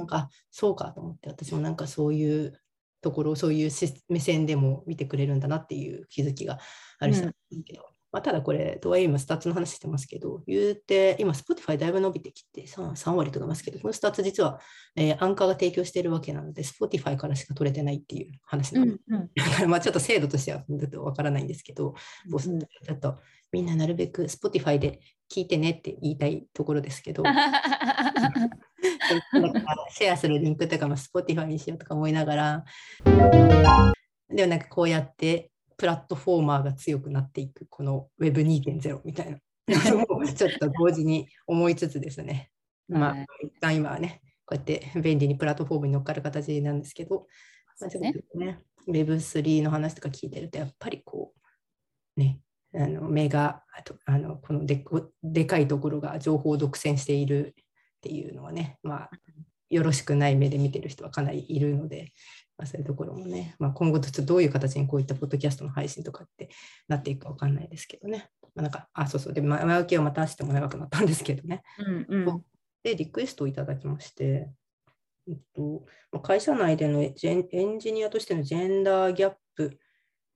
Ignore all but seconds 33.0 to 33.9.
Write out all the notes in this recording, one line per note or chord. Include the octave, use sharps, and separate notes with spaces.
F2 G#2 G3 A#3 C4
B4 F5
G2 B2 C#4 E4
F2 D#3 D#4 A#4
C2 G5 G#5 A#5 C6 F6
G2 A#4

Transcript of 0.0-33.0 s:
なんかそうかと思って、私もなんかそういうところ、そういうし目線でも見てくれるんだなっていう気づきがある人なんですけど、まあ、ただこれ、とはいえ今、スタッツの話してますけど、言うて、今、Spotify だいぶ伸びてきて 3, 3割とかいますけど、このスタッツ実は、えーアンカーが提供しているわけなので、Spotify からしか取れてないっていう話なので、うん。うん。だからまあちょっと精度としてはずっとわからないんですけど、ボスだと みんななるべく Spotify で 聞いてねって言いたいところですけど、シェアするリンクとかも Spotify にしようとか思いながら、